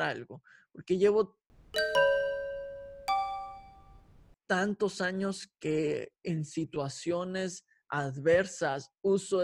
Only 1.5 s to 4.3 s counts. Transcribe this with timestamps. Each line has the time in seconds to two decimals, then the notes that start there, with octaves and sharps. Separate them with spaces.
1.74 A4 D#5 G6
1.95 C#5 B5 G6 F7
3.08 G5 D6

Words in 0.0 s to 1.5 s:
algo, porque llevo